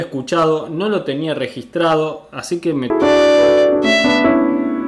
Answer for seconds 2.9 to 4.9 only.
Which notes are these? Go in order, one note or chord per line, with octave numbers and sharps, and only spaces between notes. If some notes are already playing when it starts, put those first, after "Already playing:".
Already playing: E4 F#4 G#4 A4
D4 F#4 D5
B4
F#4 A4
D4
A3 C#4 E5
B3 D4
C#4 E4